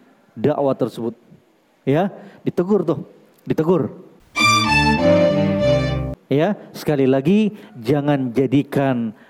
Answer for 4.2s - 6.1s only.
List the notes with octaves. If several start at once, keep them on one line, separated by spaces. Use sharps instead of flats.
A2 A3 D#4 D6
D2 D3 A3 A5
G2 F3 C4 D#4 D5
G2 D#3 G3 D4
C2 C3 D#3 D5